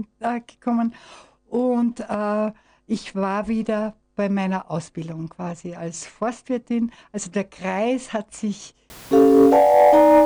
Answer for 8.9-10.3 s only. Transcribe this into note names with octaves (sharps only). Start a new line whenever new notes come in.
C#4 G4 A4 F5
B4 D5 F5 F#5 G#5 A5
D#4 D5 G#5 A#5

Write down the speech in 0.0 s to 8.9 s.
äh, gekommen und äh, ich war wieder bei meiner Ausbildung quasi als Forstwirtin. Also der Kreis hat sich